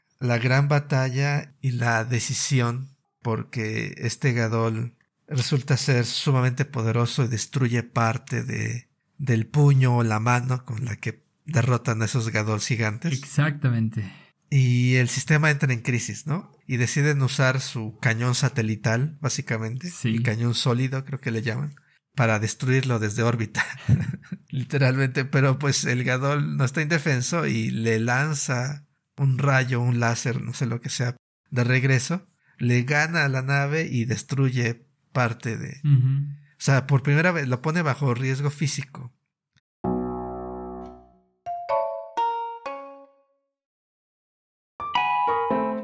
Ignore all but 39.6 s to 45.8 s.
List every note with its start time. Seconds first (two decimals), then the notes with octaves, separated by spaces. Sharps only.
39.84 B1
41.46 F5
41.69 C#5 D5 E5 A5 B5 C#6
42.17 A#4
42.66 C#4
44.80 D6
44.95 F#5 G#5 B5
45.27 A#4 C#6 D#6
45.50 A3 C4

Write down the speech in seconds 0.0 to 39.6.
la gran batalla y la decisión porque este Gadol resulta ser sumamente poderoso y destruye parte de, del puño o la mano con la que derrotan a esos Gadol gigantes. Exactamente. Y el sistema entra en crisis, ¿no? Y deciden usar su cañón satelital, básicamente. Sí. El cañón sólido, creo que le llaman. Para destruirlo desde órbita. Literalmente. Pero pues el Gadol no está indefenso y le lanza un rayo, un láser, no sé lo que sea, de regreso. Le gana a la nave y destruye parte de. O sea, por primera vez lo pone bajo riesgo físico